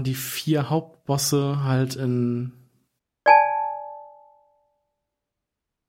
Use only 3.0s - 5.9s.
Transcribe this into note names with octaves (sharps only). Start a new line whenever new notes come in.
D5 G#5 A5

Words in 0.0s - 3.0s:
die vier Hauptbosse halt in